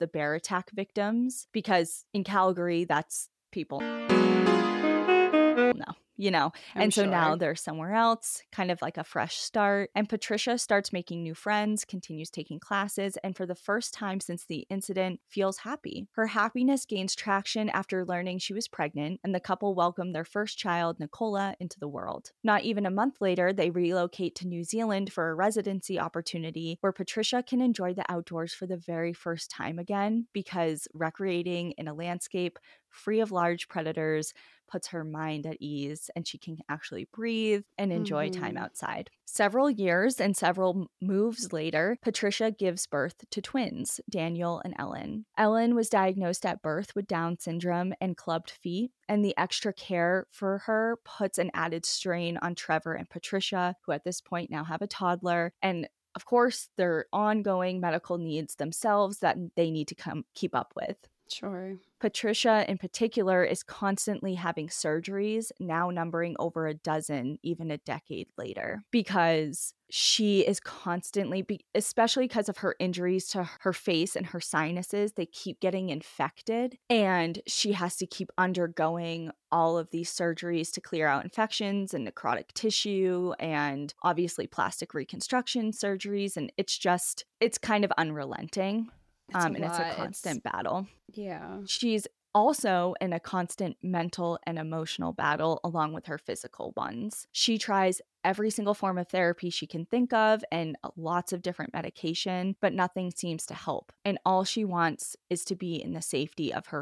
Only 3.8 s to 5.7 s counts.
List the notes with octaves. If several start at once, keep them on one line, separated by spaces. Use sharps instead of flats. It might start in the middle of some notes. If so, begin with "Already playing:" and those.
Already playing: A#3 D4
F#3 G#3 B3
F4 G#4
D#4
F#4
D#4
B3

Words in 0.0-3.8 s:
the bear attack victims because in Calgary, that's people